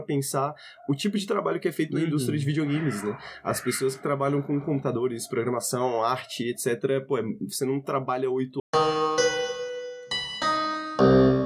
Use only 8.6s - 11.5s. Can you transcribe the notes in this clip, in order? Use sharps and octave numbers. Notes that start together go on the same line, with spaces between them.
D#3
B4
B5
D#4
C2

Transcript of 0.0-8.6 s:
pensar o tipo de trabalho que é feito na Uhum. indústria de videogames, né? As pessoas que trabalham com computadores, programação, arte, etc., pô, é- você não trabalha oito